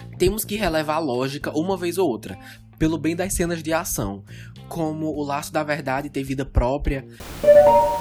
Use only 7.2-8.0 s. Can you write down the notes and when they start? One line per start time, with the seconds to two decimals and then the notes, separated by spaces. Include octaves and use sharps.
7.43 D5
7.55 F#5
7.66 A#5